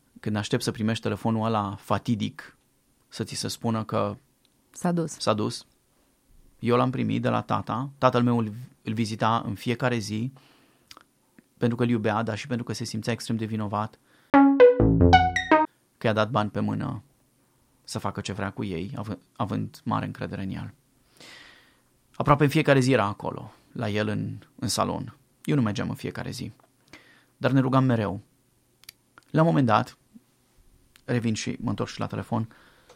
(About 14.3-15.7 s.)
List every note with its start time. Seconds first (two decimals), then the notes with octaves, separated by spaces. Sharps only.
14.34 C#4
14.60 B4
14.80 A1
15.00 F2
15.13 F#5
15.36 A#6
15.51 D#4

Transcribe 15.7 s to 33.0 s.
că i-a dat bani pe mână să facă ce vrea cu ei, având, având mare încredere în el. Aproape în fiecare zi era acolo, la el în, în salon. Eu nu mergeam în fiecare zi, dar ne rugam mereu. La un moment dat, revin și mă întorc și la telefon,